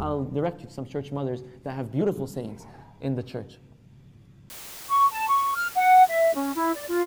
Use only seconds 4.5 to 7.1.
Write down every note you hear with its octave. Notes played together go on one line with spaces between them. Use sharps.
C#6
A5
C#6
F6
F#5
E5
C#4
E4
D5
F4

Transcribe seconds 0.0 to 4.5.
I'll direct you to some church mothers that have beautiful sayings in the church.